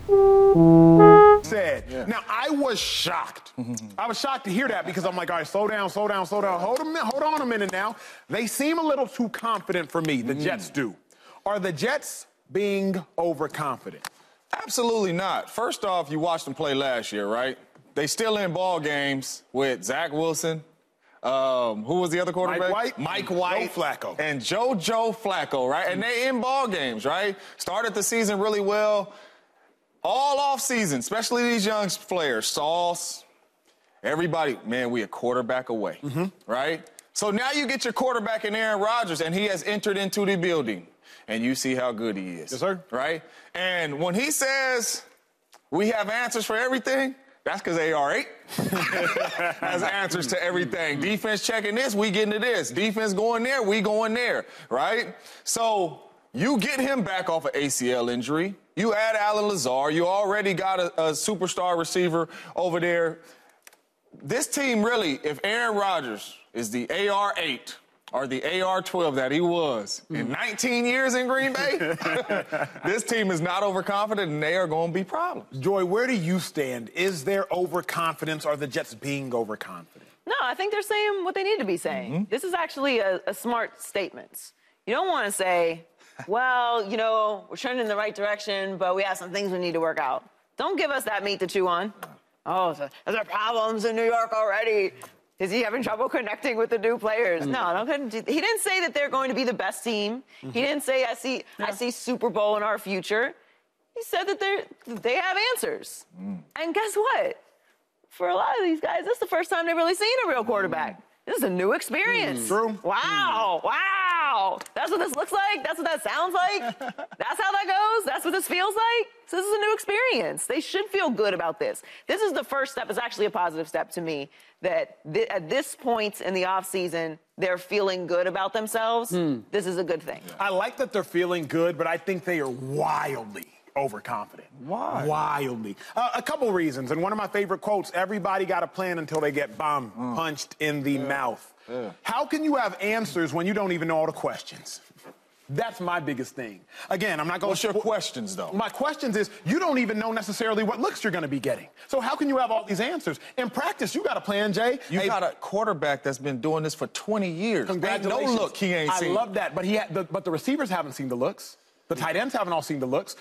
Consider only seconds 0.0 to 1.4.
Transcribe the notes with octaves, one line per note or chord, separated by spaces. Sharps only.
G4
E3
G#4